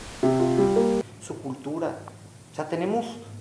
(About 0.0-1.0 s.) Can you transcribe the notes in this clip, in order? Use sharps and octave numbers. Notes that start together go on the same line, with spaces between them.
C3
F4
G3
A#3